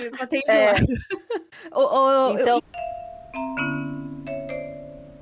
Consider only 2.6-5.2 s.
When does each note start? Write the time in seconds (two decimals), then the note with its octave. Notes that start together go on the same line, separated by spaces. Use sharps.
2.74 E5 F5
3.34 C4 E5 A#5
3.57 D3 B3 C#4 E4
4.27 C#5 E5
4.49 C5 D5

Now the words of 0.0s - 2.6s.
só tem é. o, o, então...